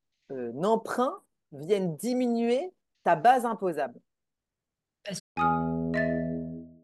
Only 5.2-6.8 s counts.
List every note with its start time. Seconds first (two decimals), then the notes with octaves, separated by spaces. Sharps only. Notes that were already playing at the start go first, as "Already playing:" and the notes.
5.37 E2 G#5 D#6 F6
5.94 D#5 E5 A6